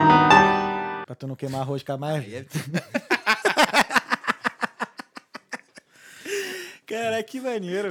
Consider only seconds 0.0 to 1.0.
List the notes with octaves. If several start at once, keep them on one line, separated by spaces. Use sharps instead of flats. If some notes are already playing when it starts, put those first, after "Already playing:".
Already playing: G2 D#3 A#5
B3
G3 A5